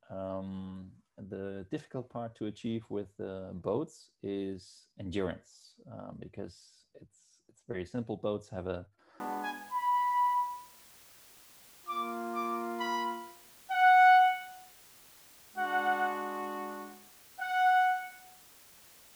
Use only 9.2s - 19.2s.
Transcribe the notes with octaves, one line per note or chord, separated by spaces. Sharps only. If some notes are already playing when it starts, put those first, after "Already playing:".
Already playing: G#3 B3 D4 F#4
G#5
B5
A#3 F4 D6
D6
B5
F#5
G#3 D4 F#4 F#5
F#5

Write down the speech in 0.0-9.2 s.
Um, the difficult part to achieve with uh, boats is endurance, um, because it's it's very simple. Boats have a